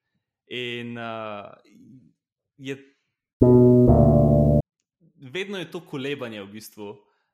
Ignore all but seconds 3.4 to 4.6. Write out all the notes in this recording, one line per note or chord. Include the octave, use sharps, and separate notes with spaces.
B2
D2 A#2